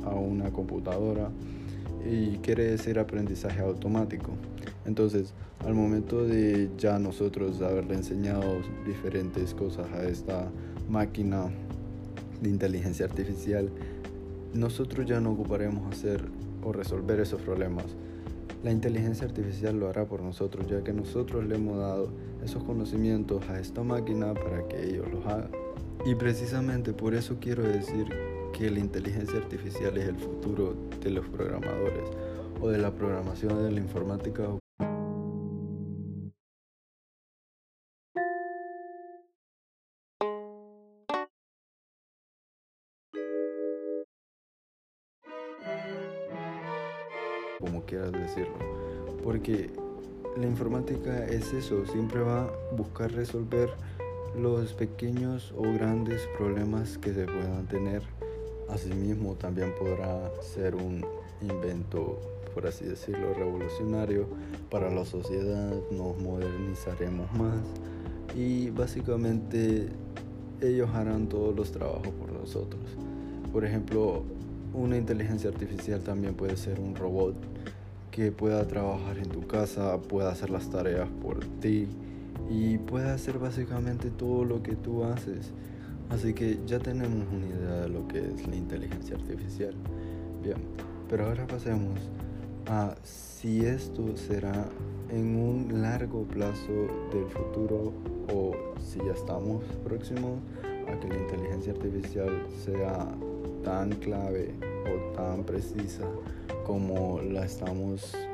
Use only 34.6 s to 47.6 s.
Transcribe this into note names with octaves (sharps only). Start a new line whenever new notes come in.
G2 D#3 G#3
F4 F#4 F5 A6
G#3
D4 F#4
D#4 G#4 B4 D5
D#4 B4
E3 G3 E5 F#6 C7
C#5
E3 F3 E4 G#4
A#4 B4 D5
F4 A4 A#4 D5 D#5 C6